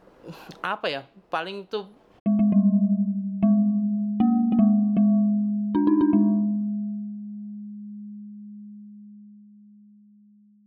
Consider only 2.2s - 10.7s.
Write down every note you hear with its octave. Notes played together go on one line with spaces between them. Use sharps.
G#3
G#3
G3
G#3
A#3
A#3
G#3
G#3
D4
D#4
D4
G#3